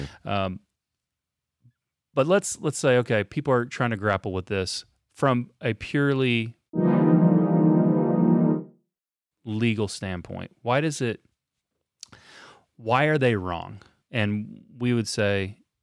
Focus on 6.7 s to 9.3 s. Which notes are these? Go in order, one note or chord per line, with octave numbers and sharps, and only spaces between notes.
D3 E3 F3 G3 A#3 D#4